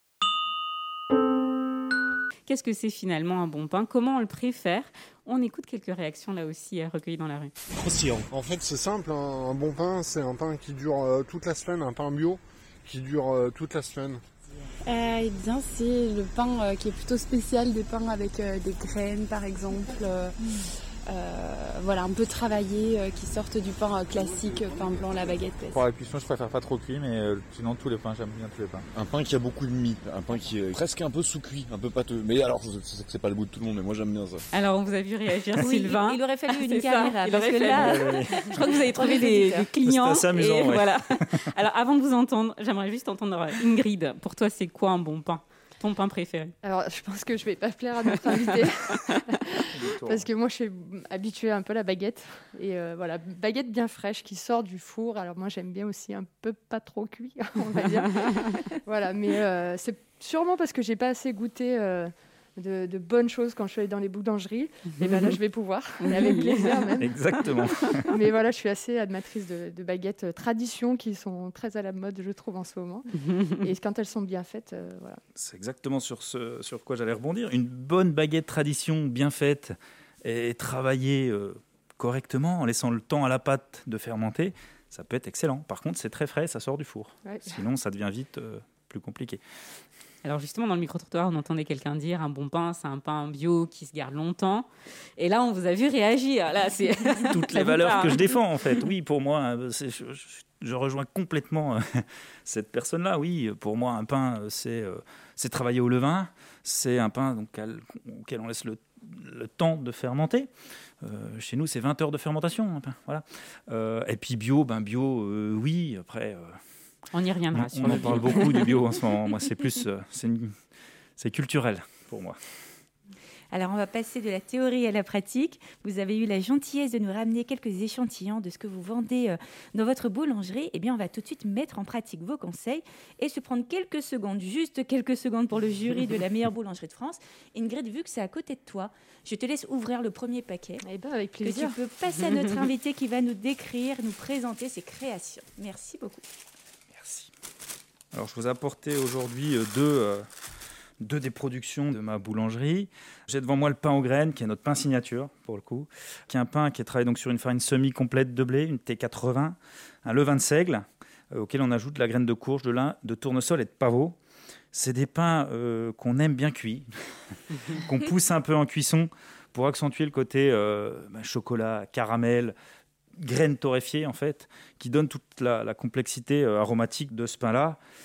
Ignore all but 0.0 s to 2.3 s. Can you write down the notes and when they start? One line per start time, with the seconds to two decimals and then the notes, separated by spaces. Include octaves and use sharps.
0.22 D#6 F7 F#7
1.10 C4 A4
1.91 F#6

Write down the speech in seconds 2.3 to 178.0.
qu'est-ce que c'est finalement un bon pain? Comment on le préfère? On écoute quelques réactions là aussi euh, recueillies dans la rue. En fait, c'est simple. Un, bon pain, c'est un pain qui dure toute la semaine, un pain bio qui dure toute la semaine. Eh bien, c'est le pain qui est plutôt spécial, des pains avec des graines, par exemple. Euh, voilà, un peu travaillé, euh, qui sortent du pain euh, classique, pain blanc, la baguette. Pour la cuisson, je préfère pas trop cuit, mais sinon tous les pains, j'aime bien tous les pains. Un pain qui a beaucoup de mie, un pain qui est presque un peu sous-cuit, un peu pâteux. Mais alors, je sais que c'est pas le goût de tout le monde, mais moi j'aime bien ça. Alors, on vous a vu réagir, Sylvain. Il, aurait fallu une caméra, parce que là, je crois que vous avez trouvé des, clients. C'est amusant, voilà. Alors, avant de vous entendre, j'aimerais juste entendre Ingrid. Pour toi, c'est quoi un bon pain? Ton pain préféré Alors, je pense que je vais pas plaire à notre invité. Parce que moi, je suis habituée un peu à la baguette. Et euh, voilà, baguette bien fraîche qui sort du four. Alors, moi, j'aime bien aussi un peu pas trop cuit, on va dire. voilà, mais euh, c'est sûrement parce que j'ai pas assez goûté. Euh, de, bonnes choses quand je suis allée dans les boulangeries. Et ben là, je vais pouvoir, avec plaisir même. Exactement. Mais voilà, je suis assez admatrice de, baguettes euh, tradition qui sont très à la mode, je trouve, en ce moment. Et quand elles sont bien faites, euh, voilà. C'est exactement sur ce sur quoi j'allais rebondir. Une bonne baguette tradition bien faite et travaillée euh, correctement en laissant le temps à la pâte de fermenter, ça peut être excellent. Par contre, c'est très frais, ça sort du four. Sinon, ça devient vite plus compliqué. Alors justement, dans le micro-trottoir, on entendait quelqu'un dire un bon pain, c'est un pain bio qui se garde longtemps. Et là, on vous a vu réagir. Là, c'est toutes les valeurs que je défends en fait. Oui, pour moi, je, rejoins complètement euh, cette personne-là. Oui, pour moi, un pain, c'est euh, c'est travailler au levain. C'est un pain donc, auquel on laisse le, temps de fermenter. Euh, chez nous, c'est 20 heures de fermentation. Un pain, voilà. et puis bio, ben bio, oui. Après. On y reviendra. On, on en parle beaucoup du bio en ce moment. Moi, c'est plus, euh, c'est culturel pour moi. Alors, on va passer de la théorie à la pratique. Vous avez eu la gentillesse de nous ramener quelques échantillons de ce que vous vendez euh, dans votre boulangerie. Eh bien, on va tout de suite mettre en pratique vos conseils et se prendre quelques secondes, juste quelques secondes pour le jury de la meilleure boulangerie de France. Ingrid, vu que c'est à côté de toi, je te laisse ouvrir le premier paquet. Eh ben, avec plaisir. Que tu peux passer à notre invité qui va nous décrire, nous présenter ses créations. Merci beaucoup. Alors je vous ai apporté aujourd'hui euh, deux, euh, deux des productions de ma boulangerie. J'ai devant moi le pain aux graines, qui est notre pain signature pour le coup, qui est un pain qui est travaillé donc sur une farine semi-complète de blé, une T80, un levain de seigle, euh, auquel on ajoute la graine de courge, de lin, de tournesol et de pavot. C'est des pains qu'on aime bien cuits, qu'on pousse un peu en cuisson pour accentuer le côté bah, chocolat, caramel, graines torréfiées en fait, qui donnent toute la, complexité euh, aromatique de ce pain-là.